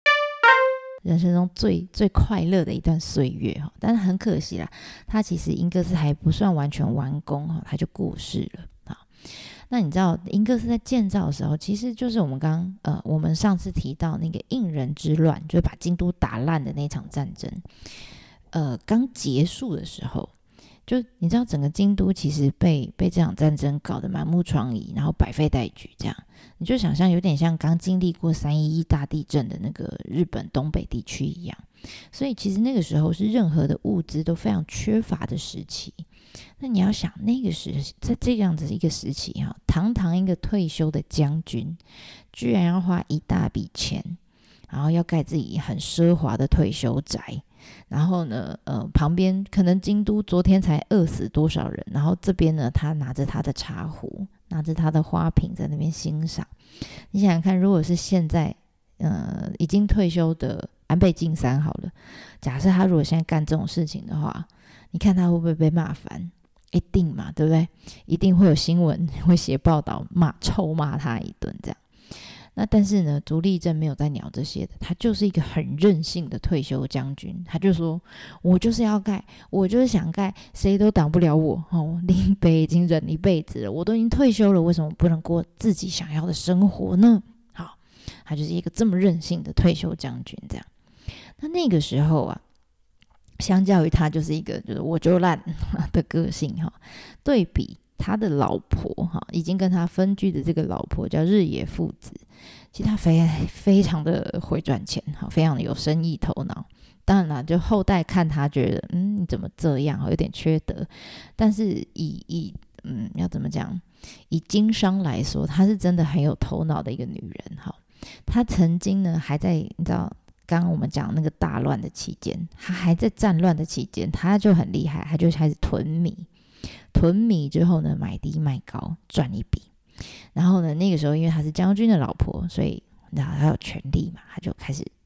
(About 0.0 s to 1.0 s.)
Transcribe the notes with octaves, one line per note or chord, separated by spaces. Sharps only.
D5
A#4
C5